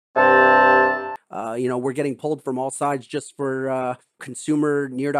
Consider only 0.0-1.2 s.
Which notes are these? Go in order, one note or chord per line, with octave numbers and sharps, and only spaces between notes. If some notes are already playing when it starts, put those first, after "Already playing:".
G2 C3 C4 A5